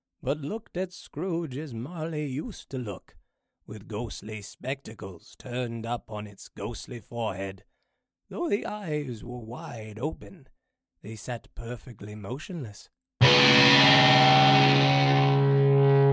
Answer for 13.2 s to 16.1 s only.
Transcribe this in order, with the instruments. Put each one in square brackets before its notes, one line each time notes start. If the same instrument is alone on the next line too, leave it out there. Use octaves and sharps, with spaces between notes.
[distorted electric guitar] C#3 B4